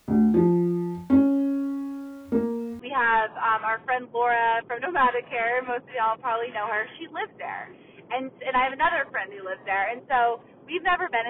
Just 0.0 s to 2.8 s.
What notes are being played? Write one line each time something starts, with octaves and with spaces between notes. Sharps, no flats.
D2
F3
C#4
A#3